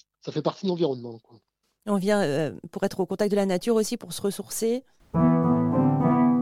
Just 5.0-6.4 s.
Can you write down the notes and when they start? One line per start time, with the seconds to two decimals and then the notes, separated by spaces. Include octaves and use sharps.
5.14 E3 B3
5.43 A2 E3 B3
5.73 D3 G3 C4
6.01 E3 B3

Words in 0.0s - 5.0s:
ça fait partie de l'environnement. On vient euh, pour être au contact de la nature aussi, pour se ressourcer